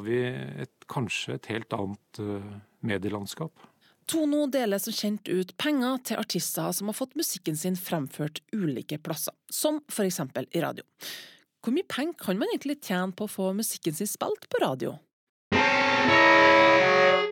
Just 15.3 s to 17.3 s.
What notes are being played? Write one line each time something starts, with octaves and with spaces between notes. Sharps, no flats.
C4 C#4 G#4 A5
E4 C#5 D#5
F#3